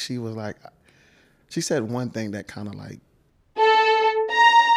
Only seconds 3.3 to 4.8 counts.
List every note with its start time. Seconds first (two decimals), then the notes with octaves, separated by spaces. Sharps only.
3.59 A4
4.32 A#5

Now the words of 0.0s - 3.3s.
She was like, she said one thing that kind of like